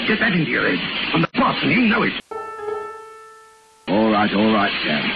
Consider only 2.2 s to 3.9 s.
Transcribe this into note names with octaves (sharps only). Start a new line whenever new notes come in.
A4
G#4
A4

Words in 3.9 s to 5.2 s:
All right, all right, Sam.